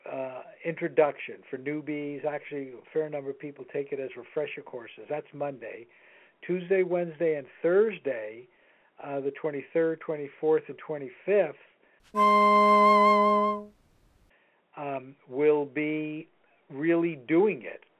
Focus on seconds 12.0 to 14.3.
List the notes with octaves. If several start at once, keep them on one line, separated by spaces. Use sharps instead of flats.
G#3 C6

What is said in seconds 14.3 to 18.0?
um, will be really doing it.